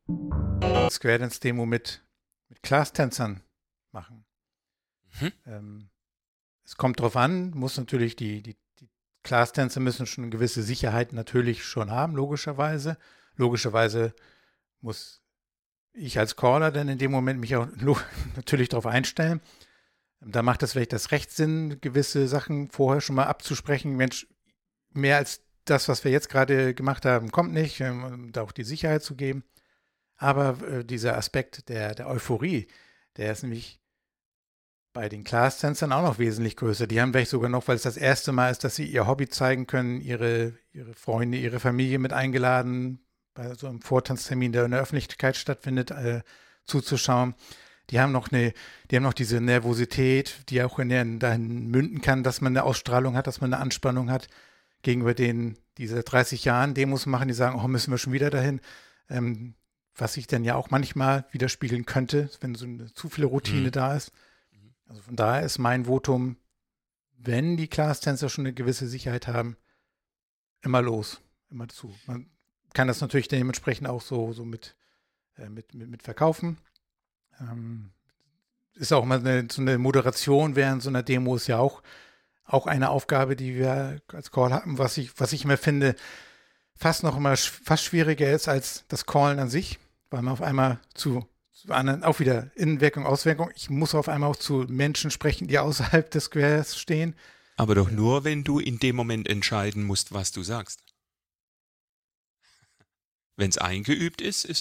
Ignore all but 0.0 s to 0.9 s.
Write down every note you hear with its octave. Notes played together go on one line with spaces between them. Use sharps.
F3 D4
D2 G2
G#2 F#3
E3 B3 C#4